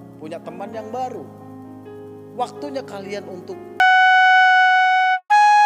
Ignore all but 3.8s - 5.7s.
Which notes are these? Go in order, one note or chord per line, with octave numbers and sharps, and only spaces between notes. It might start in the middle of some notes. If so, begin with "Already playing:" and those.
Already playing: F#5
G#5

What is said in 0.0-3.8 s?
punya teman yang baru. Waktunya kalian untuk